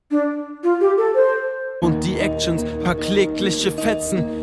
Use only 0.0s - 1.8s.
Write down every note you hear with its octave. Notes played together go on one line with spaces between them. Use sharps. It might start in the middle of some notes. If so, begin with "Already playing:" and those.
D4
F4
G4
A4
C5